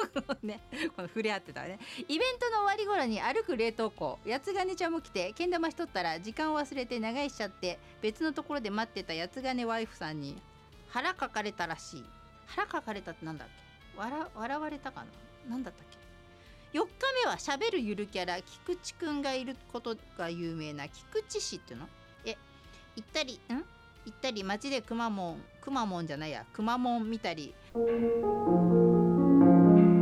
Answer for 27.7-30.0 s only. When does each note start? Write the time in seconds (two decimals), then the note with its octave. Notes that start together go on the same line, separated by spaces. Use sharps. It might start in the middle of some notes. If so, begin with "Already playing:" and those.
27.75 A#3
27.98 A#3
28.23 G#4
28.46 F3
28.70 A#3
28.93 G#4
29.18 C#4
29.41 F3
29.64 G#3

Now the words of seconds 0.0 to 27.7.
ね。この触れ合ってたね。イベントの終わり頃に歩く冷凍庫。八つ金ちゃんも来てけん玉しとったら時間を忘れて長居しちゃって別のところで待ってた八つ金ワイフさんに腹かかれたらしい。腹かかれたってなんだっけ？笑笑われたかな？何だったっ け？4日 目はしゃべるゆるキャラ菊池くんがいることが有名な菊池市っていうの？え行ったりん？行ったり街でくまモンくまモンじゃないやくまモン見たり